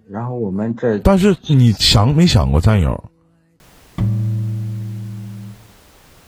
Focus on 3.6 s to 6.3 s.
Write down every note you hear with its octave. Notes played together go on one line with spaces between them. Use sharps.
A2 G3